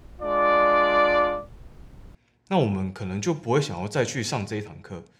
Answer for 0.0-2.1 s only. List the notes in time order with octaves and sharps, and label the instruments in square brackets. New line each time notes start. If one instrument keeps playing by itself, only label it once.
[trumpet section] G#3 D4 F4 D5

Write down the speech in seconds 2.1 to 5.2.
那我们可能就不会想要再去上这一堂课。